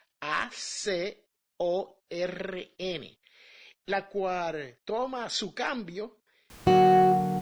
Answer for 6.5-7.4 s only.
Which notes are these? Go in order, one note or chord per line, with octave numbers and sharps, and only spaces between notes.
D3 F#3 A#3 F#4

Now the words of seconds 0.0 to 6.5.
A-C-O-R-N. La cual toma su cambio